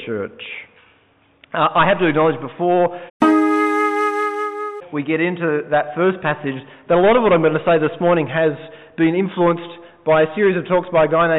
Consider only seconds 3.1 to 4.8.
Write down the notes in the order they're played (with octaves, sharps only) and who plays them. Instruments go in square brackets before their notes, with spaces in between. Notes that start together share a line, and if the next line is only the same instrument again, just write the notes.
[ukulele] D#4 [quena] G#4